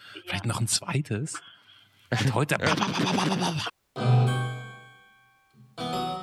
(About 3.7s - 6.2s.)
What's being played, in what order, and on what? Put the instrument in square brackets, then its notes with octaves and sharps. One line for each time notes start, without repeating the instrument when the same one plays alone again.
[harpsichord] D2 G2 B2
G5 C#6
E3 B3
F#3 D#6